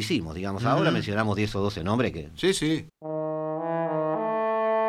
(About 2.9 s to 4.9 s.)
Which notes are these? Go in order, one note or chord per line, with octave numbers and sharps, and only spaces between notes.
D#3
E3
D#3
A3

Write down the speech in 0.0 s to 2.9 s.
hicimos, digamos. Ahora mencionamos 10 o 12 nombres que Sí, sí.